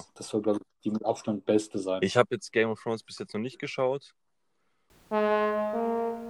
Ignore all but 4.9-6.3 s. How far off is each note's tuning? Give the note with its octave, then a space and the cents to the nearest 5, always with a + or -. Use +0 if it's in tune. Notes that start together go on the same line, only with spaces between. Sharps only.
G#3 +30
A#3 -15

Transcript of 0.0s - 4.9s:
Genau. Das soll, glaube ich, die mit Abstand beste sein. Ich habe jetzt Game of Thrones bis jetzt noch nicht geschaut.